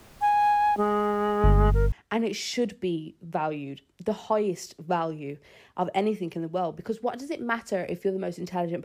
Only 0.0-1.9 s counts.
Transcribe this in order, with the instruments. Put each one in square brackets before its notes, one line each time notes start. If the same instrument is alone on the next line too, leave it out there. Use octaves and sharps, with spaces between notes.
[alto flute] G#5
G#3
[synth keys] G1
[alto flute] A#4